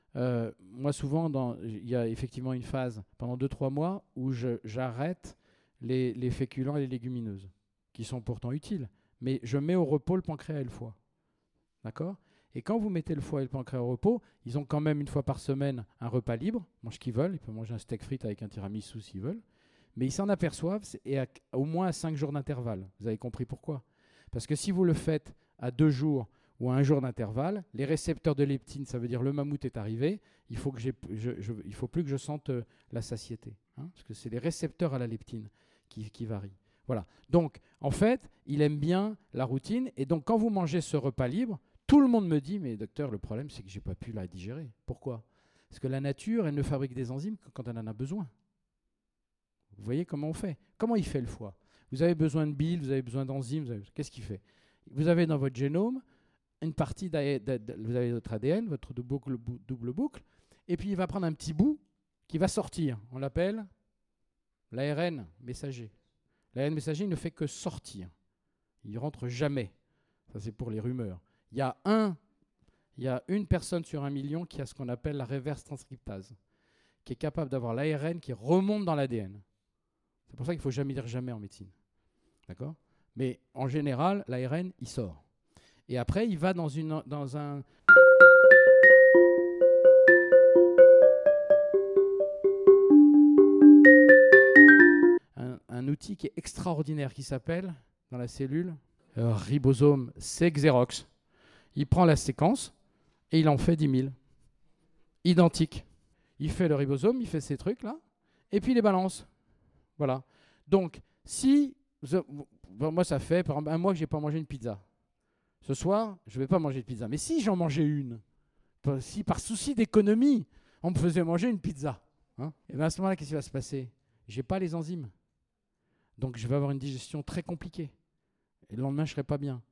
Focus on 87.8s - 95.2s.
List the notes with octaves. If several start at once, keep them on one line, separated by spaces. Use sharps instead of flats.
F6
C5
C5 F6
C5
A6
C5
A#6
C5
F4
F4
C5
C5
F4 A6
C5
F4
C5
D5
D5
D5
G4
G4
D5
G4
G4
D4
D4
G4
D4
C5 A#6
C5 A6
G4 A6
D4 A#6
G6
F4 A6
F4